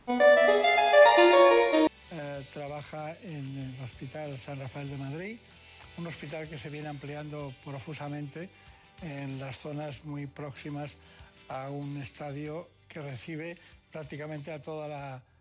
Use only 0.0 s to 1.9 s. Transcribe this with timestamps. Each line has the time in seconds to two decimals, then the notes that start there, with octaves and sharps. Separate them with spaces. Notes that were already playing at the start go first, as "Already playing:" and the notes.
0.08 B3
0.20 D5
0.36 E5
0.48 G#4
0.64 F5
0.77 G#5
0.93 D5
1.06 A#5
1.17 F4
1.33 C#5
1.51 A#4
1.73 D#4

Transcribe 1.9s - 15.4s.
eh, trabaja en el Hospital San Rafael de Madrid, un hospital que se viene ampliando profusamente en las zonas muy próximas a un estadio que recibe prácticamente a toda la,